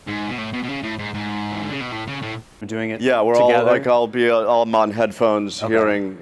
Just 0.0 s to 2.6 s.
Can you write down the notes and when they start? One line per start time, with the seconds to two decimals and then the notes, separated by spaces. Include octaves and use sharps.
0.07 G#2
0.29 B2
0.38 A2
0.54 B2
0.64 B2
0.69 C#3
0.83 A2
0.99 G#2
1.14 G#2
1.52 E3
1.62 D3
1.72 C#3
1.81 B2
1.92 A2
2.08 C#3
2.23 A2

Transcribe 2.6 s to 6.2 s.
of doing it. Yeah, we're together? all like I'll be uh, all on headphones, Okay. hearing